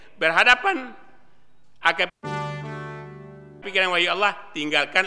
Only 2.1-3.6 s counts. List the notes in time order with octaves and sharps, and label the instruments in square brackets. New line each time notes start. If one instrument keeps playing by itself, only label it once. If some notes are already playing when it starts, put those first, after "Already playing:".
[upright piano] D2 D3 G3 [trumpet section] D4
[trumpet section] A3